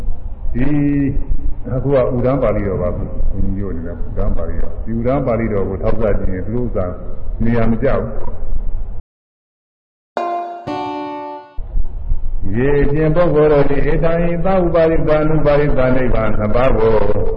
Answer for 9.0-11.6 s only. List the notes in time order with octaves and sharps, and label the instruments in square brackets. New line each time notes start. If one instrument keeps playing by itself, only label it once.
[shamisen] F4
[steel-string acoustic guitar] D4 F#4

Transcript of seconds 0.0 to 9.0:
ဒီအခုကဥဒန်းပါဠိတော်ပါဘူးဘုန်းကြီးတို့အနေနဲ့ဥဒန်းပါဠိတော်ဒီဥဒန်းပါဠိတော်ကိုထောက်ပြကြည့်ရင်သူတို့ကနေရာမကြောက်